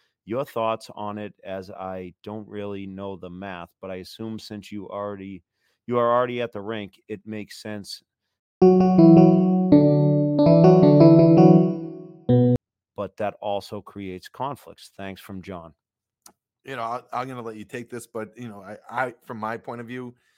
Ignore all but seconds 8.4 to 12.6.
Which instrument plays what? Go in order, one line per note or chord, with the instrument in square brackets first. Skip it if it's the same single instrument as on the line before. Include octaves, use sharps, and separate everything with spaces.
[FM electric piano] F#3 F#4
F#3 F#4
E3 E4
F#3 F#4
D3 D4
D4
E3 E4
F#3 F#4
D3 D4
E3 E4
E3 E4
F#3 F#4
B2 B3